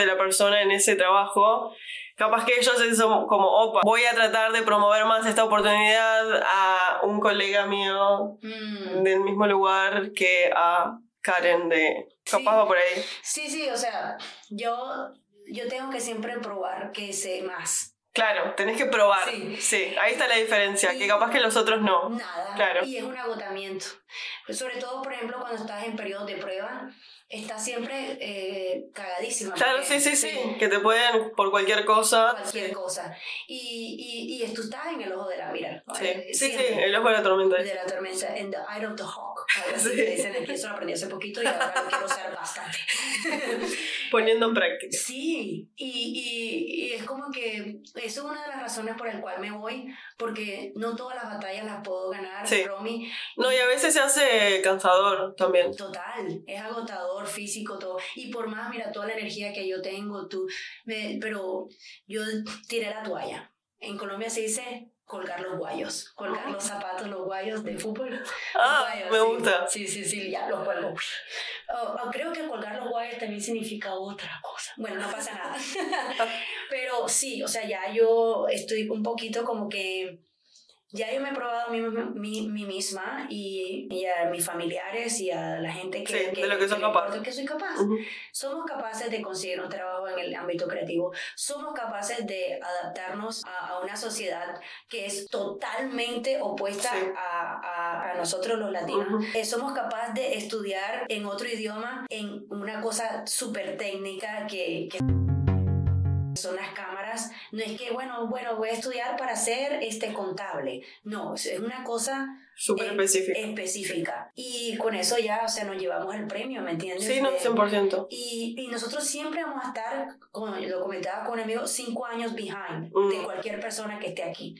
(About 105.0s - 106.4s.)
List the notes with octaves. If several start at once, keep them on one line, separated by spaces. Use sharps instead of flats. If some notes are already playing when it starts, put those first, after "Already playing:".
Already playing: C3 C4
F#2
C#3
F#2
C#3
F#2
C#3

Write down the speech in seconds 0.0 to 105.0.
De la persona en ese trabajo, capaz que ellos son como, opa, voy a tratar de promover más esta oportunidad a un colega mío Mm. del mismo lugar que a Karen de... Capaz Sí. va por ahí. Sí, sí, o sea, yo, yo tengo que siempre probar que sé más. Claro, tenés que probar. Sí. Sí, ahí está la diferencia, Y- que capaz que los otros no. Nada. Claro. Y es un agotamiento. Pues sobre todo, por ejemplo, cuando estás en periodos de prueba, estás siempre eh, cagadísima. Claro, porque- sí, sí, sí, que te pueden por cualquier cosa. Cualquier cosa. Y, y, y tú estás en el ojo de la mira. Sí, Eh, sí, sí, siempre. el ojo de la tormenta. de la tormenta, in the eye of the hawk. Sí. que dicen aquí, eso lo aprendí hace poquito y ahora lo quiero usar bastante. Poniendo en práctica. Sí, y, y, y es como que eso es una de las razones por el cual me voy, porque no todas las batallas las puedo ganar, Sí. Romy. No, y a veces se hace cansador también. Total, es agotador físico todo. Y por más, mira, toda la energía que yo tengo, tú, me- pero yo tiré la toalla. En Colombia se dice colgar los guayos, colgar los zapatos, los guayos de fútbol. Ah, Guayos, me gusta. Sí, sí, sí, ya los cuelgo. Oh, oh, creo que colgar los guayos también significa otra cosa. Bueno, no pasa nada. Pero sí, o sea, ya yo estoy un poquito como que ya yo me he probado a mí, mí- mí misma y, y a mis familiares y a la gente que, Sí, de lo que son importa que soy capaz. Ujú. Somos capaces de conseguir un trabajo en el ámbito creativo. Somos capaces de adaptarnos a, a una sociedad que es totalmente opuesta Sí. a, a- a nosotros los latinos. Ujú. Eh, somos capaces de estudiar en otro idioma, en una cosa súper técnica que, que